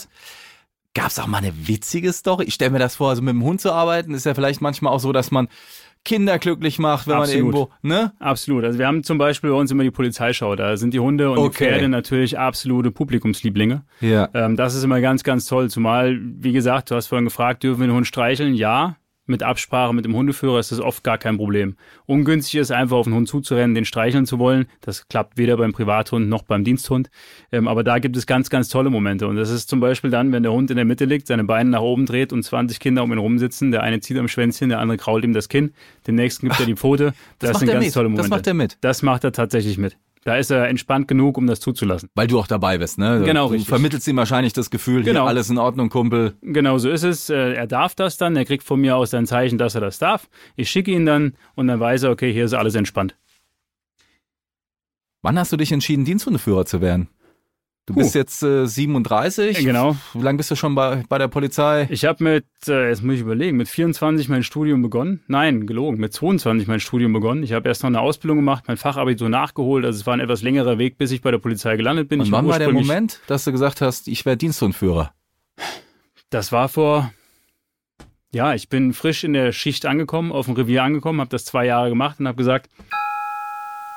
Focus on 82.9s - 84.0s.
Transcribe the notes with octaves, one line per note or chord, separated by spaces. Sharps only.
G#5 E6 F6 G#6 D#7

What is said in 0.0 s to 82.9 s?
Ja. Gab es auch mal eine witzige Story? Ich stelle mir das vor, also mit dem Hund zu arbeiten, ist ja vielleicht manchmal auch so, dass man Kinder glücklich macht, wenn Absolut. man irgendwo, ne? Absolut. Also wir haben zum Beispiel bei uns immer die Polizeischau. Da sind die Hunde und okay. die Pferde natürlich absolute Publikumslieblinge. Ja. Ähm, das ist immer ganz, ganz toll. Zumal, wie gesagt, du hast vorhin gefragt, dürfen wir den Hund streicheln? Ja mit Absprache mit dem Hundeführer ist das oft gar kein Problem. Ungünstig ist einfach auf den Hund zuzurennen, den streicheln zu wollen. Das klappt weder beim Privathund noch beim Diensthund. Ähm, aber da gibt es ganz, ganz tolle Momente. Und das ist zum Beispiel dann, wenn der Hund in der Mitte liegt, seine Beine nach oben dreht und 20 Kinder um ihn rumsitzen. Der eine zieht am Schwänzchen, der andere krault ihm das Kinn. Dem nächsten gibt er die Pfote. Das, das sind ganz mit. tolle Momente. Das macht er mit. Das macht er tatsächlich mit. Da ist er entspannt genug, um das zuzulassen. Weil du auch dabei bist, ne? Genau, du richtig. vermittelst ihm wahrscheinlich das Gefühl, genau. hier alles in Ordnung, Kumpel. Genau, so ist es. Äh, er darf das dann, er kriegt von mir aus ein Zeichen, dass er das darf. Ich schicke ihn dann und dann weiß er, okay, hier ist alles entspannt. Wann hast du dich entschieden, Diensthundeführer zu werden? Du Puh. bist jetzt äh, 37. Genau. Wie lange bist du schon bei, bei der Polizei? Ich habe mit, äh, jetzt muss ich überlegen, mit 24 mein Studium begonnen. Nein, gelogen, mit 22 mein Studium begonnen. Ich habe erst noch eine Ausbildung gemacht, mein Fachabitur nachgeholt. Also es war ein etwas längerer Weg, bis ich bei der Polizei gelandet bin. Und ich wann war der Moment, dass du gesagt hast, ich werde Diensthundführer? Das war vor, ja, ich bin frisch in der Schicht angekommen, auf dem Revier angekommen, habe das zwei Jahre gemacht und habe gesagt,